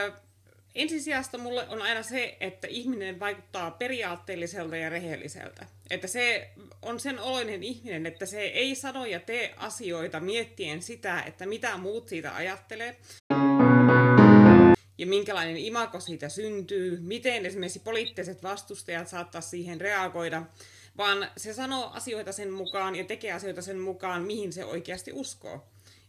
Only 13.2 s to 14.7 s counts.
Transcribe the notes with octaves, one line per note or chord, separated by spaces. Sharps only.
C#3 C#4
B2 B3
C#4
B2 B3
G#2 G#3
F2 F3